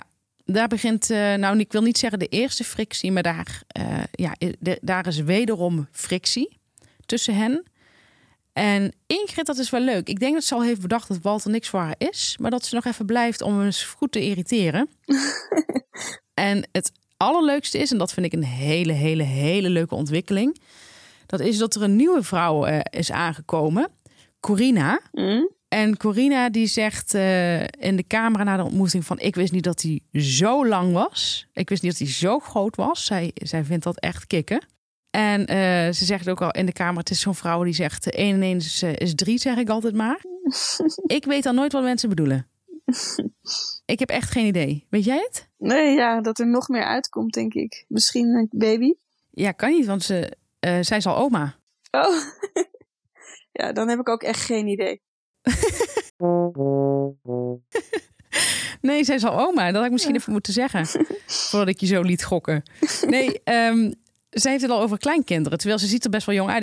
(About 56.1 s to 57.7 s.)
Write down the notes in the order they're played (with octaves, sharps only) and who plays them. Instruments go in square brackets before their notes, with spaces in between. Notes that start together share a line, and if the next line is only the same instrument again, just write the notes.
[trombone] F3
C#3
B2